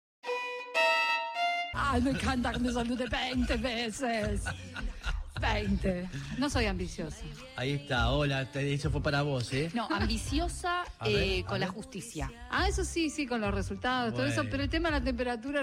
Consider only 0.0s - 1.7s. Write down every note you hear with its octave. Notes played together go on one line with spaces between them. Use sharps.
B4
E5 A#5
F5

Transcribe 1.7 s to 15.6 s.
Ay, me encanta que me salude 20 veces. 20. No soy ambiciosa. Ahí está, hola, eso fue para vos, ¿eh? No, ambiciosa ver, eh, con la justicia. Ah, eso sí, sí, con los resultados, todo eso, pero el tema de la temperatura